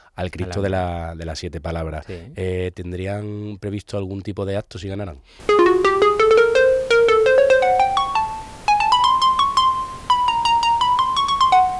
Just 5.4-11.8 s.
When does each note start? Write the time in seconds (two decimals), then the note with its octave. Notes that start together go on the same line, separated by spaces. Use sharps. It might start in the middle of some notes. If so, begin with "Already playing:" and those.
5.49 G#4
5.59 F4
5.66 F#4
5.85 G4
6.02 G#4
6.20 A4
6.31 A4
6.37 A#4
6.55 C5
6.91 A#4
7.08 A4
7.26 C5
7.38 C#5
7.50 C5
7.62 F#5
7.80 G5
7.97 C#6
8.15 A5
8.68 G#5
8.80 A5
8.92 B5
9.04 C6
9.22 C6
9.39 C#6
9.57 C6
10.10 B5
10.28 A#5
10.45 A#5
10.63 A#5
10.81 B5
10.99 C6
11.17 C#6
11.28 C#6
11.41 C6
11.52 F#5